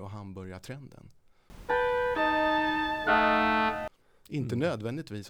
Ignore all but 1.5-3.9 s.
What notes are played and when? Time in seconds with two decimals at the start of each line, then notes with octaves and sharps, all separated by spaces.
1.69 B4 G5 A5
2.16 D#4 D#5 A5
3.07 A3 D#4 D#5 F5 F#5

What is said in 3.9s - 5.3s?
Inte mm. nödvändigtvis